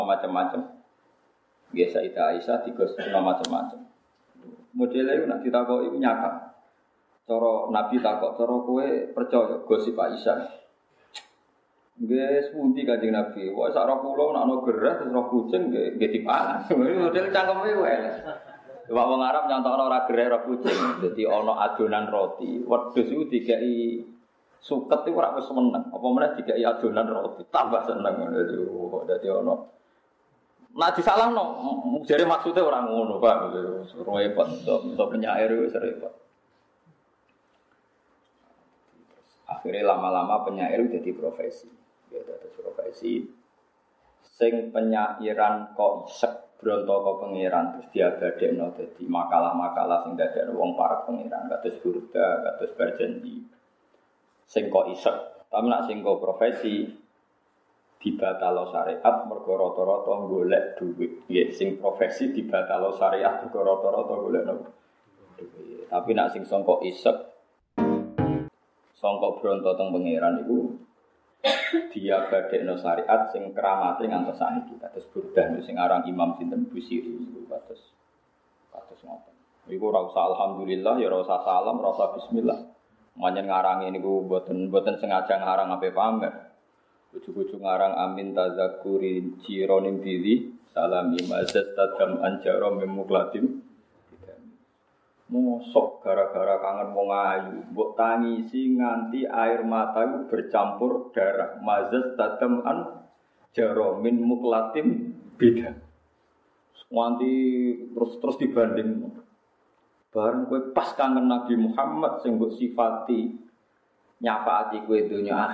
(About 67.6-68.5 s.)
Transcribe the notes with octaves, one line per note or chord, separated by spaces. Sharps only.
G#1 G#2 G3 A#3
D2 C3 D#3